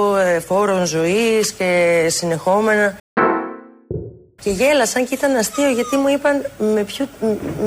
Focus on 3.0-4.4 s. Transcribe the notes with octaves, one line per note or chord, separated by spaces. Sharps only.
A#3 C4 E4 F#4 A4